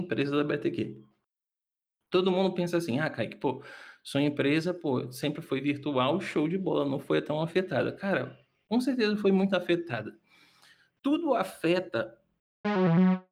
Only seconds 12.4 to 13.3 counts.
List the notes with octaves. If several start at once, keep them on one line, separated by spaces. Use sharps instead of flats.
G#3
F#3
E3
F#3